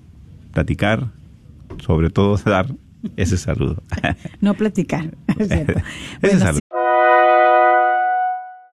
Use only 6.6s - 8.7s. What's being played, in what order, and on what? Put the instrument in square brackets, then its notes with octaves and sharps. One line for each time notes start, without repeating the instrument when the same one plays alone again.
[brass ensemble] F4 B4 D#5 [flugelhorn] F#5